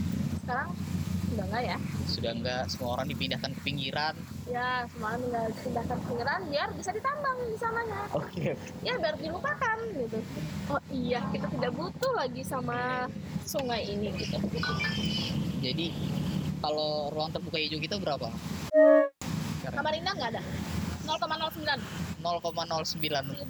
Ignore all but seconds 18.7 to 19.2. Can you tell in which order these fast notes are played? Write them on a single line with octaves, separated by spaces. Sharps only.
D#5 D4 C#5